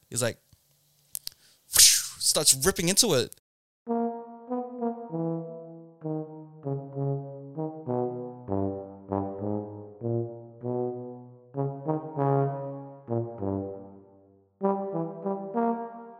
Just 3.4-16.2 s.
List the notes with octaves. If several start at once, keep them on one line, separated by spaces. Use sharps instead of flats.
A#3
B3
A#3
E3
D#3
C#3
C#3
D#3
B2
G2
G2
G#2
A#2
B2
C#3
D#3
C#3
A#2
G2
G3
E3
G3
A#3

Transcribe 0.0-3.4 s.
He's like, starts ripping into it.